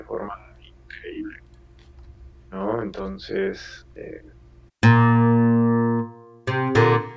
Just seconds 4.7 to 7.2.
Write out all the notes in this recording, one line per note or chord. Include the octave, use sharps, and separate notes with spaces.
A#2
C3
A#2 D3